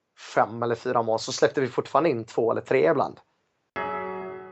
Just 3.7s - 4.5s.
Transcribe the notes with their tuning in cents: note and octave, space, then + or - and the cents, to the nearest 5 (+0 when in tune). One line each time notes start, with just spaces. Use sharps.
F#3 +25 G#4 +20 E5 -5